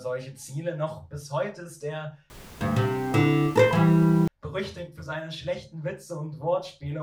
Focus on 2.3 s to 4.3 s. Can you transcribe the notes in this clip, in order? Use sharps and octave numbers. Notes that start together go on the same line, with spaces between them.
D2 G2
C3
D3 E4
A4 A#4 C5
E3 G3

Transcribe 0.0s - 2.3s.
solche Ziele. Noch bis heute ist er